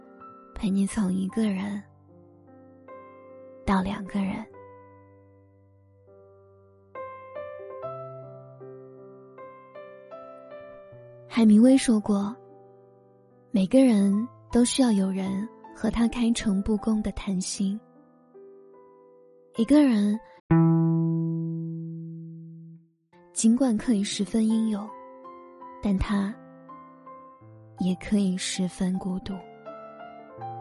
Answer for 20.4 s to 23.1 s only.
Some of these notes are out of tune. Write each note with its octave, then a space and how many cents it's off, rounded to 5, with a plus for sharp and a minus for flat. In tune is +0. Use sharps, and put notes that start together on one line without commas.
E3 -5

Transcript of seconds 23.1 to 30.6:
尽管可以十分英勇，但他也可以十分孤独。